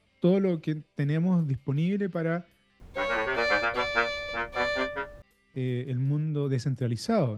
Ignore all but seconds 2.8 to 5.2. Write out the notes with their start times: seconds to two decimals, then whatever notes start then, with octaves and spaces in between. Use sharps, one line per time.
2.96 G2 C#5
3.08 A#2
3.16 A2
3.25 C3
3.36 A#2 D5
3.49 G#2
3.62 A#2
3.75 B2 D5
3.95 A#2
4.34 A#2
4.54 B2 D5
4.75 C3
4.94 C#3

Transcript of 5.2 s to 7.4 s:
eh, el mundo descentralizado.